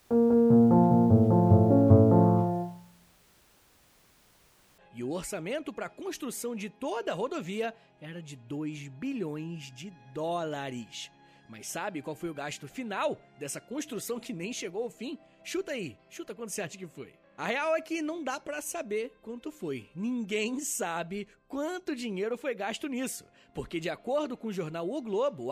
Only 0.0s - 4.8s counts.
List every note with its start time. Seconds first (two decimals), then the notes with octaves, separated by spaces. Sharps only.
0.11 A#3
0.30 A#3
0.50 A#2
0.71 F3
0.91 A#2
1.10 A2
1.30 F3
1.50 A2
1.70 C#4
1.90 A2
2.11 F3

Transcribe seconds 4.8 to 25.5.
E o orçamento para a construção de toda a rodovia era de 2 bilhões de dólares. Mas sabe qual foi o gasto final dessa construção que nem chegou ao fim? Chuta aí, chuta quanto você acha que foi. A real é que não dá para saber quanto foi. Ninguém sabe quanto dinheiro foi gasto nisso, porque de acordo com o jornal O Globo,